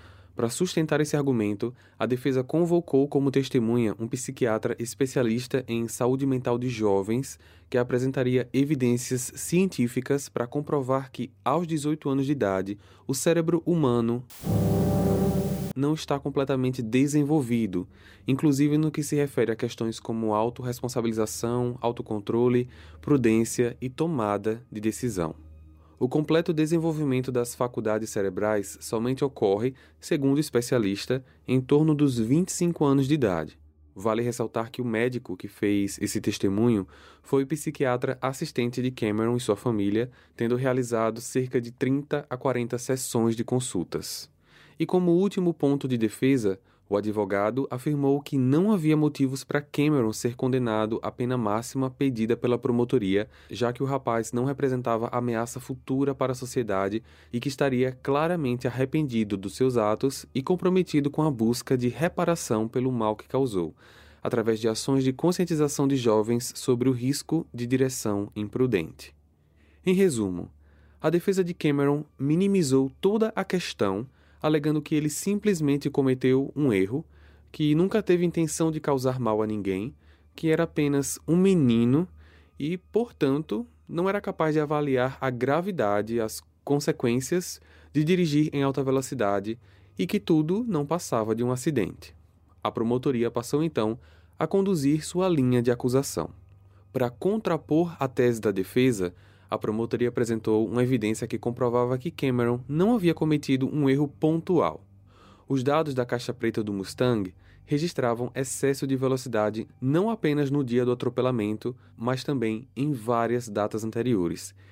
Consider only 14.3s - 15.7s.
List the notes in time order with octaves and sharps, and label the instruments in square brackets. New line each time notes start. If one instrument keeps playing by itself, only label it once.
[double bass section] D2 G#2 C#3 E3 F#3 G3